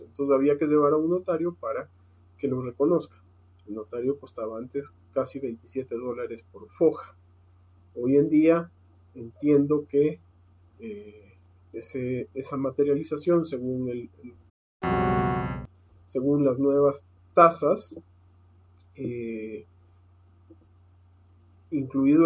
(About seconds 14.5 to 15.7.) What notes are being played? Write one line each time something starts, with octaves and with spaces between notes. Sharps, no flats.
B1 F2 C#3 G3 F#4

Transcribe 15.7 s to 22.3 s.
según las nuevas tasas, eh, incluido